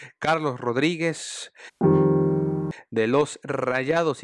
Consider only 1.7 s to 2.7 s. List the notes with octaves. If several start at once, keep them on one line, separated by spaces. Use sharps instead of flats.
F2 D#3 G3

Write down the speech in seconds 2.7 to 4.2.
de los Rayados.